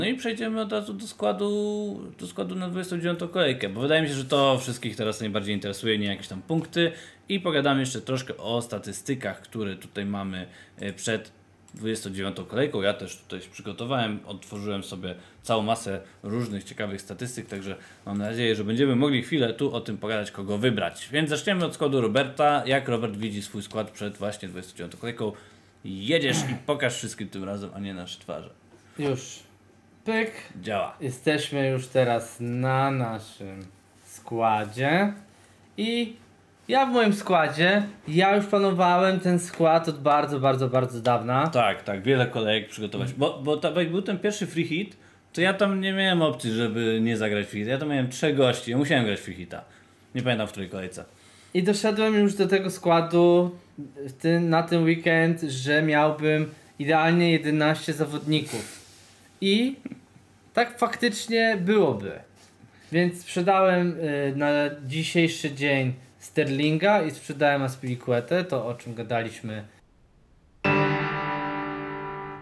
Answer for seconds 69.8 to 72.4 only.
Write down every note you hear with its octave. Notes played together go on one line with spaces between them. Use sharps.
G#1 D3 G3 E7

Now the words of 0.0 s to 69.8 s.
No i przejdziemy od razu do składu, do składu na 29 kolejkę, bo wydaje mi się, że to wszystkich teraz najbardziej interesuje, nie jakieś tam punkty. I pogadamy jeszcze troszkę o statystykach, które tutaj mamy e, przed 29 kolejką. Ja też tutaj się przygotowałem, otworzyłem sobie całą masę różnych ciekawych statystyk, także mam nadzieję, że będziemy mogli chwilę tu o tym pogadać, kogo wybrać. Więc zaczniemy od składu Roberta. Jak Robert widzi swój skład przed właśnie 29 kolejką? Jedziesz i pokaż wszystkim tym razem, a nie nasze twarze. Już. Pyk. Działa. Jesteśmy już teraz na naszym składzie i ja w moim składzie, ja już planowałem ten skład od bardzo, bardzo, bardzo dawna. Tak, tak, wiele kolejek przygotować. Bo, bo ta, jak był ten pierwszy free hit, to ja tam nie miałem opcji, żeby nie zagrać free hit. Ja tam miałem trzech gości, ja musiałem grać free hita. Nie pamiętam w której kolejce. I doszedłem już do tego składu tym, na ten weekend, że miałbym idealnie 11 zawodników. I tak faktycznie byłoby. Więc sprzedałem y, na dzisiejszy dzień Sterlinga i sprzedałem Aspilicuetę, to o czym gadaliśmy